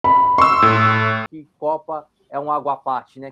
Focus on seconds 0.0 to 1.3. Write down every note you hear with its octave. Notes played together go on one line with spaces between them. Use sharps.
B5
C6 C#6 E6
A2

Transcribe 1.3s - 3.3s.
que Copa é um água à parte, né?